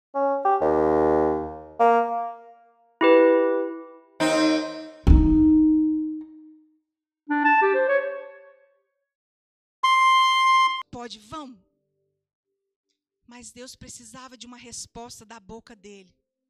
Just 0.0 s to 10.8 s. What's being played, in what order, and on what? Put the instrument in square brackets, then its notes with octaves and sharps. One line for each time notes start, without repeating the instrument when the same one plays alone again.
[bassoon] C#4
G4
D#2
A#3
[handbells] E4 G4 B4
[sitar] D#2 C4 D#4
[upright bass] D#4 E4
[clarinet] D4
A5
G4
C5
C#5
[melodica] C6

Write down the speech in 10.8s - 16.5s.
pode, vão. Mas Deus precisava de uma resposta da boca dele,